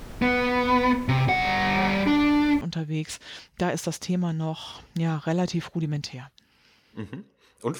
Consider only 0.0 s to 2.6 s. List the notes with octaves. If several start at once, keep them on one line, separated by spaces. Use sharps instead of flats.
B3
C3
G3 F#5
D4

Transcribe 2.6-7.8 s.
unterwegs. Da ist das Thema noch, ja, relativ rudimentär. Mhm. Und